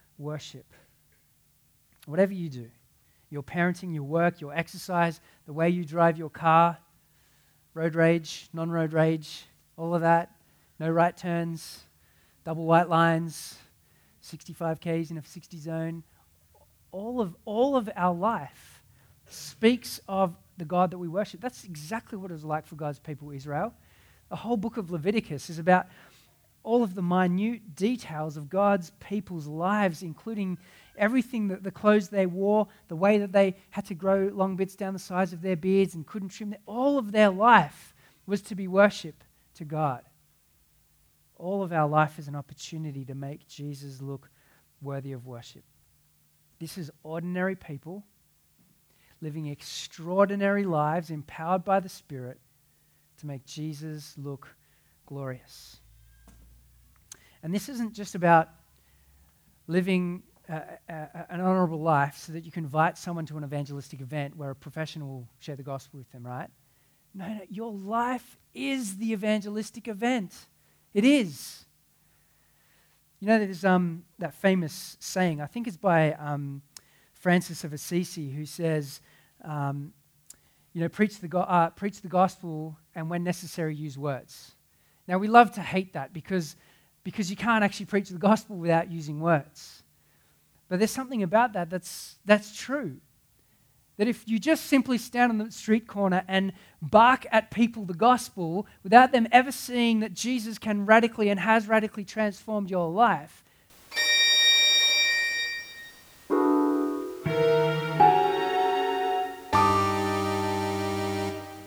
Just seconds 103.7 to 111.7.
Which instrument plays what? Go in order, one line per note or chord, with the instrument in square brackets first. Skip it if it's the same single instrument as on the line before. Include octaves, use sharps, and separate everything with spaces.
[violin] A#6 D7
[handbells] D4 E4 F#4 G#4 A4 B4
[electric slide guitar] D#3 E4 [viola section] E3 A#4
[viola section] C#4 A4 A#5 [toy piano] E4 G#5 [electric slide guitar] F#4 G4 [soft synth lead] F#5
[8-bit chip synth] G2 D#4 G4 [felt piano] A5 D6 D#6